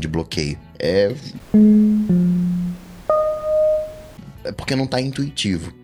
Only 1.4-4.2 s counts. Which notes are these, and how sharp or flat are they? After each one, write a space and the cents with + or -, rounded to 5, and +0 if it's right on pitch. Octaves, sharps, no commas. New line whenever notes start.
G#3 +35
F3 +25
D#5 -15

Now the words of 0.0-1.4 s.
de bloqueio. É,